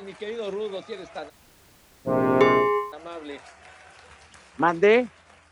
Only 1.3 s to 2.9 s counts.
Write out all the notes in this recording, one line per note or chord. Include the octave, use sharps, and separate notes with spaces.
A#1 F2 C3
G#4 C6